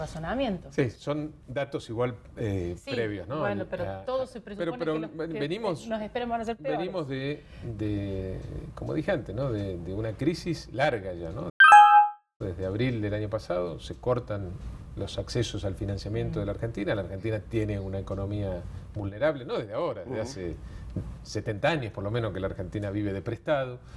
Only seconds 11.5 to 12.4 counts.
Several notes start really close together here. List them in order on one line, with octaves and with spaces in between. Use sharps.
G6 D#6 E6 G#5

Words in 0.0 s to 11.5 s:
razonamiento? Sí, son datos igual eh, previos, ¿no? Bueno, pero todo se presupone pero, que, venimos, nos esperemos a ser peores. Venimos de, como dije antes, ¿no? De, de, una crisis larga ya, ¿no?